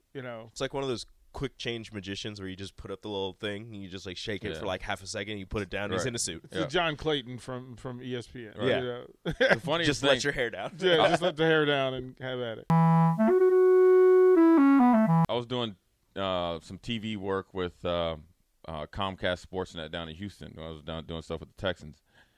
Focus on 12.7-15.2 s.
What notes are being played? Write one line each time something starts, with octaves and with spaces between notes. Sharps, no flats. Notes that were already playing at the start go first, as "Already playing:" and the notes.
Already playing: E3
A3
F#4
F#4
F#4
E4
C#4
B3
A3
E3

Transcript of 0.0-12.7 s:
You know, It's like one of those quick change magicians where you just put up the little thing and you just like shake it Yeah. for like half a second. You put it down. He's Right. in a suit. it's Yeah. the John Clayton from from ESPN. Yeah. You know? The funniest Just thing, let your hair down. yeah, just let the hair down and have at it.